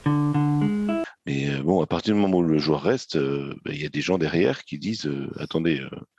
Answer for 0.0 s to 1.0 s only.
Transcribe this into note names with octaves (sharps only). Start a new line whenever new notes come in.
D3
D3
G#3
E4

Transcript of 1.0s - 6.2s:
Mais euh, bon, à partir du moment où le joueur reste, euh, ben, il y a des gens derrière qui disent, attendez,